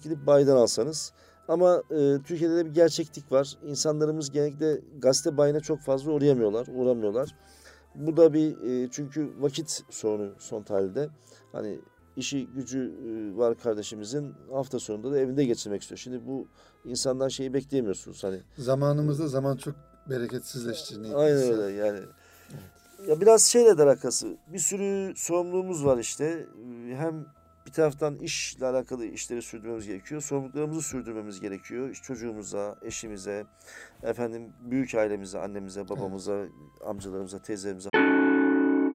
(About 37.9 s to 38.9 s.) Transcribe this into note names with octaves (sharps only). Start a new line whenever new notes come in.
C#4 D#4 F#4 A4